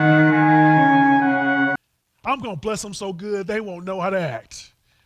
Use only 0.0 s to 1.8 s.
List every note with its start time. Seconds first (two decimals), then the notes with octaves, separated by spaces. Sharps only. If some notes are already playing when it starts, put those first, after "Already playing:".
Already playing: D#3 F#5
0.32 D#3 G#5
0.77 C#3
1.22 C#3 F#5